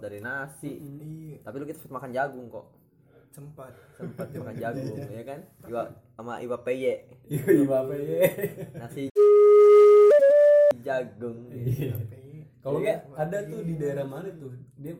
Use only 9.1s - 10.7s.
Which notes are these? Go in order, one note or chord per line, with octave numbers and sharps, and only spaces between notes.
G#4
D5
C#5
D5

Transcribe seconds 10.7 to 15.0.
jagung. Iya Tapi kalau Iya. nggak ada tuh di daerah mana tuh? Dia